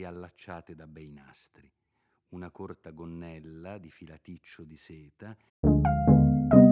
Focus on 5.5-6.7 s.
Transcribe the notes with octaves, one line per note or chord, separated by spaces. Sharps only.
D2 D3 F3 G#3
F5
D#2 D3 G#3 B3
C3 G3 B3 D#5